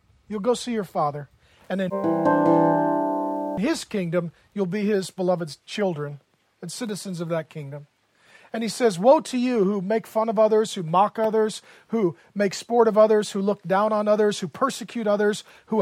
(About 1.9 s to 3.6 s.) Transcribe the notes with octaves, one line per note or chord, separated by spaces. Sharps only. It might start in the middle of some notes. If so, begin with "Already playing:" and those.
Already playing: G3 A#4 C5
E3
D4 C5
E3